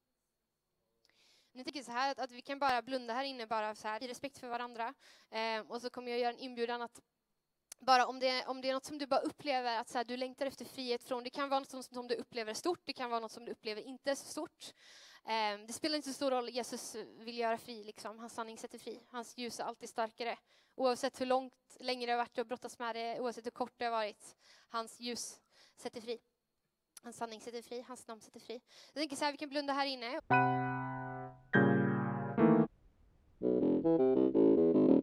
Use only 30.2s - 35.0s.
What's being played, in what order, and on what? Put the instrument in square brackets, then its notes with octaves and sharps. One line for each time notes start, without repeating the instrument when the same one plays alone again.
[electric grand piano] C3 F#5 B5 F#6 D#7
A#2 C#3 G3 G6 G#6 A#6
D#3 E3 A3 A#3
[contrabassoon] B1
F1
E3
C3
C2
A1
E2
G#1
D#1